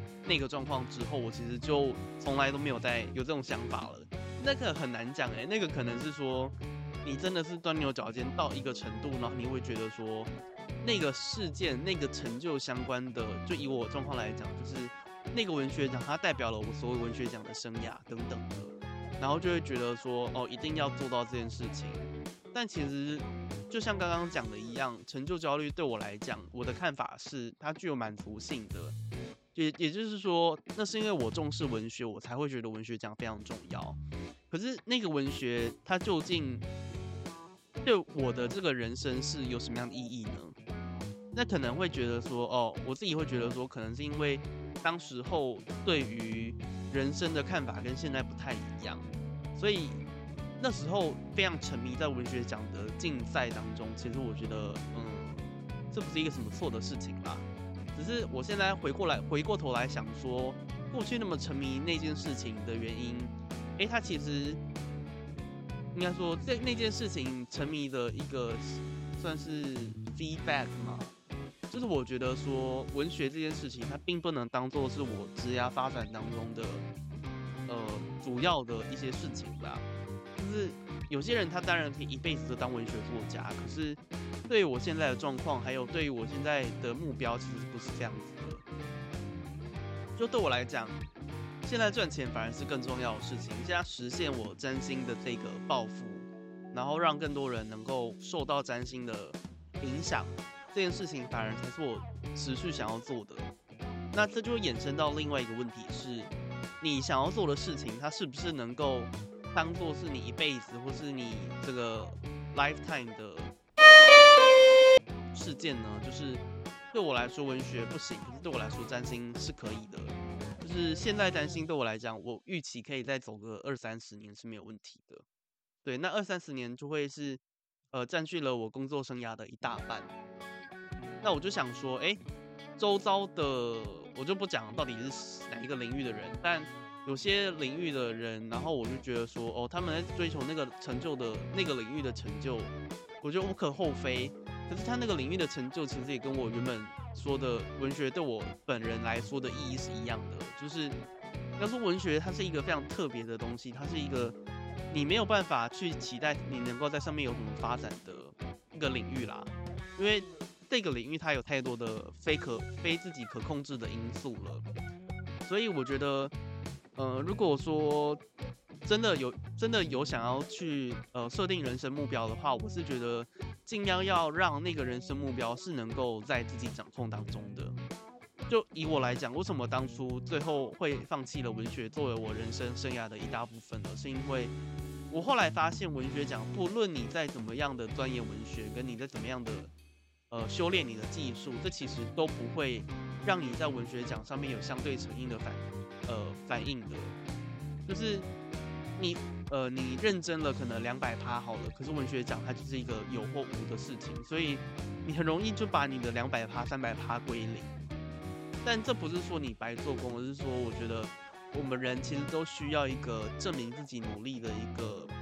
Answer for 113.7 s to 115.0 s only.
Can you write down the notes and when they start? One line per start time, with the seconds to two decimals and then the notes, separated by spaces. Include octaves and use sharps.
113.80 D#5
114.10 D5
114.40 C5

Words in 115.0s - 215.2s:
事件呢，就是对我来说文学不行，可是对我来说占星是可以的。就是现在占星对我来讲，我预期可以再走个二三十年是没有问题的。对，那二三十年就会是呃占据了我工作生涯的一大半。那我就想说，哎，周遭的我就不讲到底是哪一个领域的人，但有些领域的人，然后我就觉得说，哦，他们在追求那个成就的那个领域的成就，我觉得无可厚非。可是他那个领域的成就，其实也跟我原本说的文学对我本人来说的意义是一样的。就是要说文学，它是一个非常特别的东西，它是一个你没有办法去期待你能够在上面有什么发展的一个领域啦。因为这个领域它有太多的非可非自己可控制的因素了。所以我觉得，呃，如果说真的有真的有想要去呃设定人生目标的话，我是觉得。尽量要让那个人生目标是能够在自己掌控当中的。就以我来讲，为什么当初最后会放弃了文学作为我人生生涯的一大部分呢？是因为我后来发现，文学奖不论你再怎么样的钻研文学，跟你在怎么样的呃修炼你的技术，这其实都不会让你在文学奖上面有相对成应的反呃反应的，就是你。呃，你认真了可能两百趴好了，可是文学奖它就是一个有或无的事情，所以你很容易就把你的两百趴、三百趴归零。但这不是说你白做工，而是说我觉得我们人其实都需要一个证明自己努力的一个